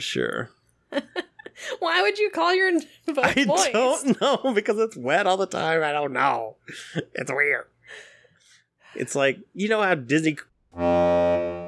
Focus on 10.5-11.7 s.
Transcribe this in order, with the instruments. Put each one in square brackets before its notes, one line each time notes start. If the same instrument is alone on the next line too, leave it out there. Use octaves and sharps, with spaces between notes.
[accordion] F2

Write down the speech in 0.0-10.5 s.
sure. Why would you call your boat Moist? I Moist? don't know because it's wet all the time. I don't know. It's weird. It's like you know how Disney